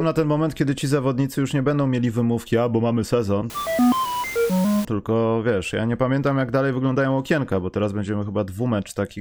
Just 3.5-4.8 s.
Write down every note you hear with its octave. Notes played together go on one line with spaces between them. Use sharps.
D6
E5
B3
C6
B5
C7
A#4
F#3
G#3